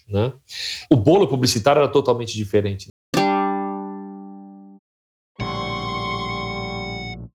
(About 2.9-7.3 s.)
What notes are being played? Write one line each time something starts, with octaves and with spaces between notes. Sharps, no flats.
G3 D4
A#1 A2 D3 G3 F#5 C6 C#6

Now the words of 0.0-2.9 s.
Né? O bolo publicitário era totalmente diferente.